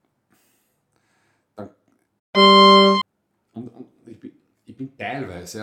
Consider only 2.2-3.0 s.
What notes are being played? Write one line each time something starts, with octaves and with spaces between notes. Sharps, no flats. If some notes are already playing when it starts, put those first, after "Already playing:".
G3 C6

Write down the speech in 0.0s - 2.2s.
dann